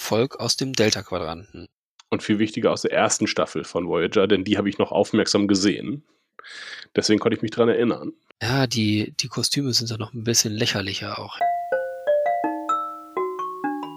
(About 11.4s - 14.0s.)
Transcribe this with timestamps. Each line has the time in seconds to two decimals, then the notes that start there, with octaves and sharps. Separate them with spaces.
11.41 F5
11.72 C5
12.07 D5
12.26 F5
12.44 D#4
12.69 E6
13.17 F#4
13.39 C#6
13.64 D4
13.83 B5